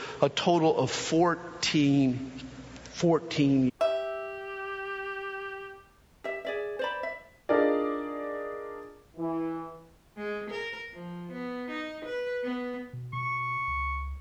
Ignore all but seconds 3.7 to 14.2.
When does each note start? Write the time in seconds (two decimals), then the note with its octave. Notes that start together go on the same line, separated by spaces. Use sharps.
3.81 G4 E5
6.24 G4 E5
6.45 G#4 D5 E5
6.79 C5 D5 B5
7.03 E5
7.49 D4 D#4 F4 G#4 A#4 D5
9.17 E3
10.17 G#3
10.50 A#4
10.93 F3
11.32 B3
11.70 D#4
12.05 B4
12.44 B3
12.93 B2
13.13 B2 C#6
13.67 C#2